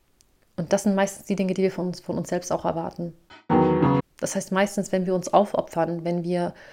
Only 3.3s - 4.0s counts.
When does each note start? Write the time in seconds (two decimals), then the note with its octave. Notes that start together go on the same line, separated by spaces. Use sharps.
3.49 E2 D#3 F#3 B3
3.82 C#3 F#3 B3